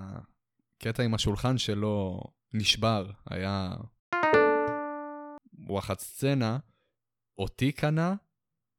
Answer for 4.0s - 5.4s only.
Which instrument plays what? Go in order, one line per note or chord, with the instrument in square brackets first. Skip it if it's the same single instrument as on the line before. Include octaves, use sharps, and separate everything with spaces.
[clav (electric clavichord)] F4
D#4
[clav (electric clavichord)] D4 [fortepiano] A4